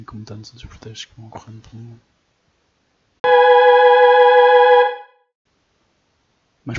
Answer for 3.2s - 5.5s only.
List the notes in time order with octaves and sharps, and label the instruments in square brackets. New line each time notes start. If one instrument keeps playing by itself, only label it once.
[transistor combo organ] B4 G#5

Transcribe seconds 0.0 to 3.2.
como tantos outros protestos que vão ocorrendo pelo mundo.